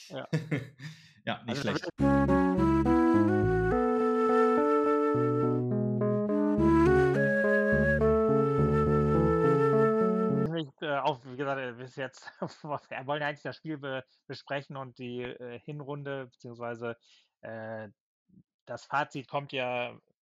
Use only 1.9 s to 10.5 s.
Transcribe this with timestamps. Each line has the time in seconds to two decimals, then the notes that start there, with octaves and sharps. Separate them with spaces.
1.99 C#2 C#4
2.28 F#3 C#4
2.57 C#2 E4
2.85 B3 E4
3.14 G#2
3.28 F#4
3.43 A1
3.71 B3 A4
4.00 B3
4.29 B3
4.57 D4
4.86 D4
5.15 B2
5.43 B2
5.71 G#3
6.01 G#3
6.29 G#3 D4
6.57 D2 E4
6.86 C#3 F#4
7.15 G#3 C#5
7.44 G#3
7.72 D2
8.01 A3 A4
8.29 C#3
8.58 D2
8.87 D2
9.15 E3
9.44 C#3
9.73 A3
10.01 F#3
10.29 C#3